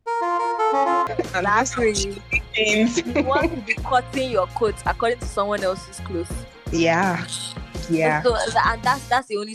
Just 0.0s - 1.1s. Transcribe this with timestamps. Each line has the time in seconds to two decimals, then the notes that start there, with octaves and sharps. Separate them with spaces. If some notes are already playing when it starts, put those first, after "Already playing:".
0.07 A#4
0.21 F4
0.39 A#4
0.59 A4
0.73 C#4
0.86 F4